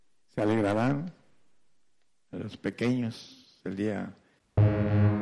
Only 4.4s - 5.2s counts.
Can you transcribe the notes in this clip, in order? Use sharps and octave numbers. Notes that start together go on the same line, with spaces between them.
G#2
G#2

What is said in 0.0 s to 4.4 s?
se alegrarán, los pequeños, el día